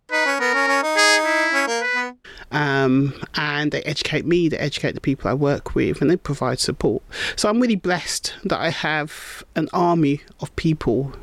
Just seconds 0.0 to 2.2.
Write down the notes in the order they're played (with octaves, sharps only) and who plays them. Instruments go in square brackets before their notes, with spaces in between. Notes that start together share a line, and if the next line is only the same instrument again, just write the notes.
[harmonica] D#4 [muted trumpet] B4
[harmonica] C#4
[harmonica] B3 [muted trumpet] A#4
[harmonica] C#4
C#4
D#4
[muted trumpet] G#4
E4
[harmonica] C#4
A#3
[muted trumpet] B4
[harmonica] B3